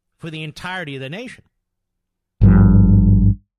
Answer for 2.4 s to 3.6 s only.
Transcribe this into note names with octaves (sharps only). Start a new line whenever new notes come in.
G#1 G2 F3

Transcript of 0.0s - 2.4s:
for the entirety of the nation.